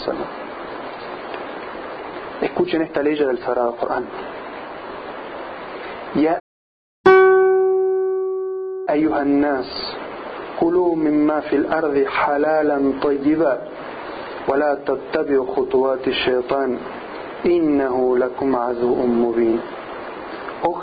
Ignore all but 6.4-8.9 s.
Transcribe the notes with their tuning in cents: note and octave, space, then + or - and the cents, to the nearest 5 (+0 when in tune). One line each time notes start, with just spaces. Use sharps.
F#4 +40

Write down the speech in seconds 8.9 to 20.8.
ayuhan nas, kulu mimma fil ardi halalan tayyiba ولا تتبعوا خطوات الشيطان إنه لكم عدو مبين Oh